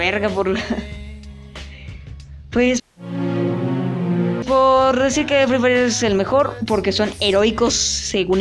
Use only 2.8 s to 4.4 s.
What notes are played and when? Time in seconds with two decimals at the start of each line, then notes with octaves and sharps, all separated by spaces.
2.95 A#2 F3 C#4
3.35 C3 F#3
3.74 A#2 F3